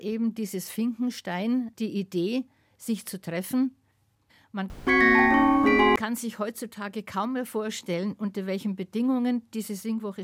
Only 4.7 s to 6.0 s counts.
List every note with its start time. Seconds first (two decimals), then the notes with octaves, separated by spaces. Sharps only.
4.87 C4 F#4 C#6 G#6 B6 C#7
5.01 A#3 A#6
5.15 G5 A5
5.31 C#4 D#4 C#6
5.63 A3 C4 G#4 B6 D7
5.79 F#4 G#5 C6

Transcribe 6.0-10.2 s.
kann sich heutzutage kaum mehr vorstellen, unter welchen Bedingungen diese Singwoche